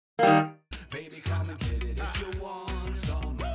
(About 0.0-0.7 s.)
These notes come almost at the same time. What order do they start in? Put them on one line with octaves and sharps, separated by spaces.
A#3 G3 D#3